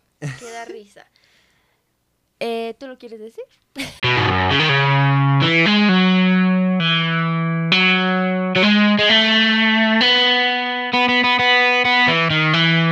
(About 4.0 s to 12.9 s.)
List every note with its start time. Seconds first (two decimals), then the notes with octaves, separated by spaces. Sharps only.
4.04 B2
4.17 G#2
4.28 F#2
4.51 C#3
4.59 D#3
4.69 C#3
5.42 E3
5.66 G#3
5.89 F#3
6.80 E3
7.72 F#3
8.56 F#3
8.63 G#3
8.99 G#3
9.09 A3
10.01 B3
10.93 B3
11.08 B3
11.24 B3
11.39 B3
11.85 B3
12.08 E3
12.30 D#3
12.54 E3